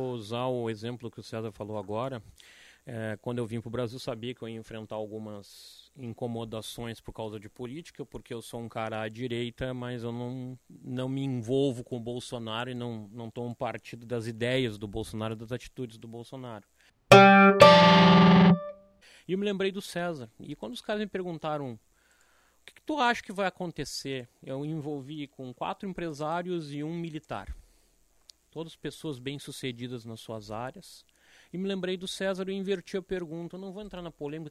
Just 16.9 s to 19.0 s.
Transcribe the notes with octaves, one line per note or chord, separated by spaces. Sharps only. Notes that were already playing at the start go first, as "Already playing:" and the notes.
G3
F3 G3 D5 A5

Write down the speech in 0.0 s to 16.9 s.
usar o exemplo que o César falou agora. É, quando eu vim para o Brasil, sabia que eu ia enfrentar algumas incomodações por causa de política, porque eu sou um cara à direita, mas eu não, não me envolvo com o Bolsonaro e não, não um partido das ideias do Bolsonaro, das atitudes do Bolsonaro.